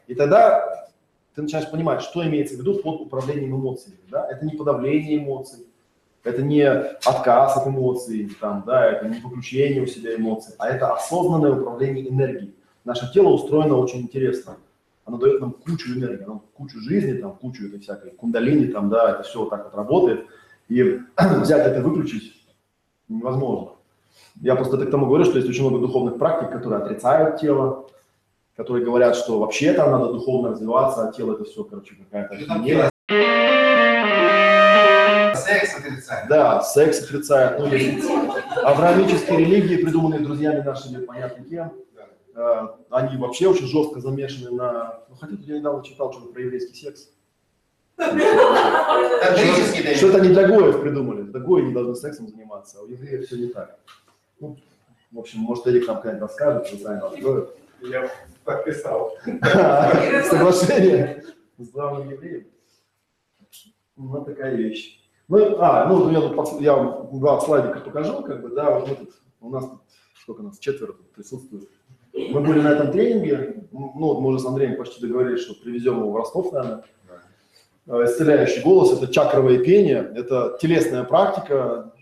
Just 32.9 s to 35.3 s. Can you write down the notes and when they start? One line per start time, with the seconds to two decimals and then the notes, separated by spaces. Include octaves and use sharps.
33.10 G#3
33.21 A#3 D5
33.47 C4
33.76 A#3
34.02 G#3 D#5
34.11 G3
34.20 F3
34.28 G3
34.75 G#3
34.85 G3
35.06 G#3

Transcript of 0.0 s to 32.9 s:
И тогда ты начинаешь понимать, что имеется в виду под управлением эмоциями. Да? Это не подавление эмоций, это не отказ от эмоций, там, да, это не выключение у себя эмоций, а это осознанное управление энергией. Наше тело устроено очень интересно. Оно дает нам кучу энергии, оно кучу жизни, там, кучу этой всякой кундалини, там, да, это все вот так вот работает. И взять это выключить невозможно. Я просто это к тому говорю, что есть очень много духовных практик, которые отрицают тело, которые говорят, что вообще там надо духовно развиваться, а тело это все, короче, какая-то дело?